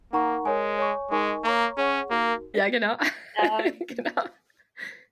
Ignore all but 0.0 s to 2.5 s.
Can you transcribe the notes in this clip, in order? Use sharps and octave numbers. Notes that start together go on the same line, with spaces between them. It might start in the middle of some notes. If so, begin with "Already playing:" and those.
A#3 D#4 A#4 F#5 A#5 C#6
G#3 A#4 C#5 G#5
C#5 G#5 C#6
G#3 D#4 A#4 D#5 G#5 C#6
A#3 C#5 A#5 C#6
C#4 G#4 C#5 F#5 C#6
A#3 D#4 F#4 A#4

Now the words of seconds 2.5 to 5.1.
Ja, genau. Ähm, genau